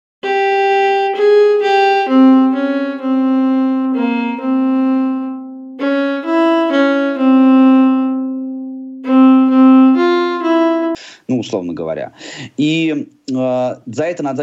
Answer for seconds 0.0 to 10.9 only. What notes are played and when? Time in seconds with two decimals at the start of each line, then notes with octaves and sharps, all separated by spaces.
0.23 G4
1.15 G#4
1.62 G4
2.08 C4
2.55 C#4
3.01 C4
3.94 A#3
4.40 C4
5.79 C#4
6.25 E4
6.72 C#4
7.18 C4
9.04 C4
9.50 C4
9.97 F4
10.42 E4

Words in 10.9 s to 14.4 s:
ну, условно говоря. И за это надо...